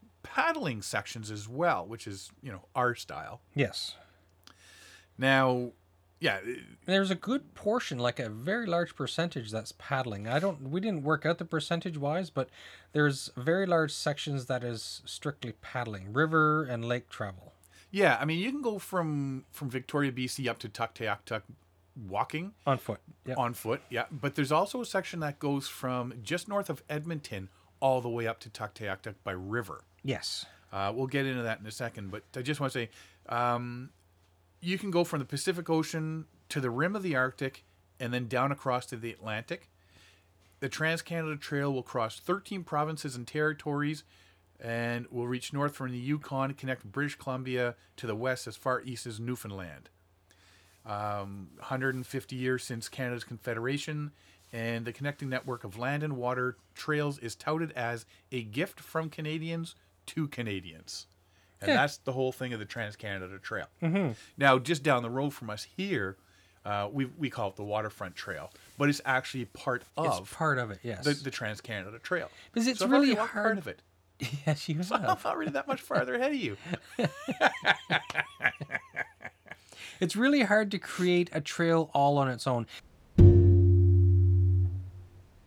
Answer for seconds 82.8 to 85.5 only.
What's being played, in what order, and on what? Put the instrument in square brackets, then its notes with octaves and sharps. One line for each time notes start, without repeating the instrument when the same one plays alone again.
[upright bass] F#2 F4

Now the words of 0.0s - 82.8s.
paddling sections as well, which is you know our style. yes. Now, yeah, There's a good portion, like a very large percentage, that's paddling. I don't, we didn't work out the percentage wise, but there's very large sections that is strictly paddling, river and lake travel. yeah. I mean, you can go from from Victoria, BC, up to Tuktoyaktuk walking On foot. Yeah. on foot. Yeah, but there's also a section that goes from just north of Edmonton all the way up to Tuktoyaktuk by river. yes. Uh, we'll get into that in a second, but I just want to say, um, you can go from the Pacific Ocean to the rim of the Arctic, and then down across to the Atlantic. The Trans Canada Trail will cross 13 provinces and territories, and will reach north from the Yukon, connect British Columbia to the west as far east as Newfoundland. Um, 150 years since Canada's Confederation, and the connecting network of land and water trails is touted as a gift from Canadians to Canadians. And Yeah. that's the whole thing of the Trans Canada Trail. Now, just down the road from us here, uh, we, we call it the Waterfront Trail, but it's actually part It's of part of it, yes. the, the Trans Canada Trail. Because it's So really hard- part of it. yes, you I'm have. not really that much farther ahead of you. it's really hard to create a trail all on its own.